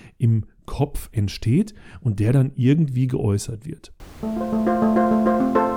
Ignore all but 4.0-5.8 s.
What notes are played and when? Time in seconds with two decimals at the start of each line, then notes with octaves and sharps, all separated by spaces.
4.23 A3
4.37 F4 C5
4.53 A3
4.67 F4 C5
4.82 A3
4.96 F4 C5
5.11 A3
5.26 F4 C5
5.40 C4
5.55 F4 A4 C5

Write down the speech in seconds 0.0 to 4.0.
im Kopf entsteht und der dann irgendwie geäußert wird.